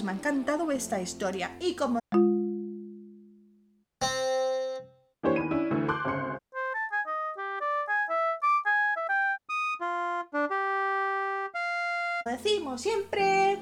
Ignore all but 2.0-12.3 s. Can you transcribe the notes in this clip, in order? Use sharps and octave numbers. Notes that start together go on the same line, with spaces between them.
G#3 F4
C4
E3 A#3 D4 G4 C5 C#5
E2 D#3 B5 D#7
C#4 D4 E4
D2 D3 E3 A3
A5 C6 D6 F#6 G6
G#1 D2 C#3 C6 C#7
C5
A5
G#5
D#5
G4
D5
G#5
E5
D6
G#5
E5
G5
D#6
F4
D4
G4
F5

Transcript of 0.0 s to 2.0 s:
me ha encantado esta historia. Y como